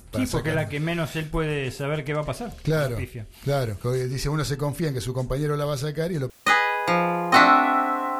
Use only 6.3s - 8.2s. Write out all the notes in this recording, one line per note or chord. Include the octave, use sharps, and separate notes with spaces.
G#4 B4 D#5
F3
C4 D4 F#4 D#5 E5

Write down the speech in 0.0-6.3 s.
Sí, porque es la que menos él puede saber qué va a pasar. Claro, claro. Dice, uno se confía en que su compañero la va a sacar y es lo